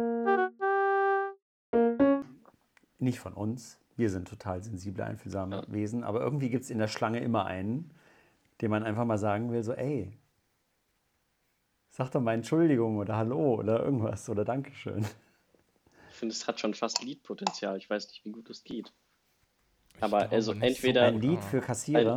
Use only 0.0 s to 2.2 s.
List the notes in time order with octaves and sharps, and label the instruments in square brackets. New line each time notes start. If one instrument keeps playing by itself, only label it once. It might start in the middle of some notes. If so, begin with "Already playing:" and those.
Already playing: [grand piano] A#3
[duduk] G4
F#4
G4
[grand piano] A#3
C#4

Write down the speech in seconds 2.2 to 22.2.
nicht von uns. Wir sind total sensible, einfühlsame Wesen, aber irgendwie gibt es in der Schlange immer einen, dem man einfach mal sagen will, so, ey, sag doch mal Entschuldigung oder Hallo oder irgendwas oder Dankeschön. Ich finde, es hat schon fast Liedpotenzial. Ich weiß nicht, wie gut es geht. Aber glaube also nicht so entweder, Ein Lied für Kassierer.